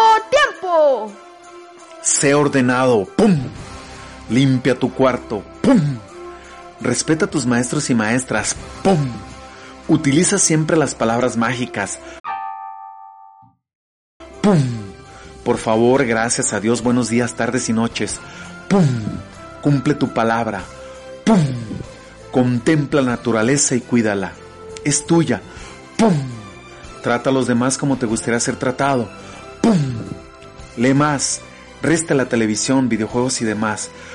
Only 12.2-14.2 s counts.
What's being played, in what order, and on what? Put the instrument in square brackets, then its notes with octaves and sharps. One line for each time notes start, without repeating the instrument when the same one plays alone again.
[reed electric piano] G5 A5 A#5 D6 D#6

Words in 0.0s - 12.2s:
tiempo. Sé ordenado. ¡Pum! Limpia tu cuarto. ¡Pum! Respeta a tus maestros y maestras. ¡Pum! Utiliza siempre las palabras mágicas.